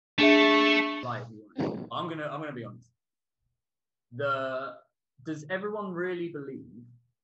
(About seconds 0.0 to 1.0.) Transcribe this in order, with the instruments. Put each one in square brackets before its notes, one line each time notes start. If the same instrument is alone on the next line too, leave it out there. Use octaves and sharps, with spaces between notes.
[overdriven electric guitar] A3 [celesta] D4 G#4 E5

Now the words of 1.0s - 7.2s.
I'm gonna I'm gonna be honest. The does everyone really believe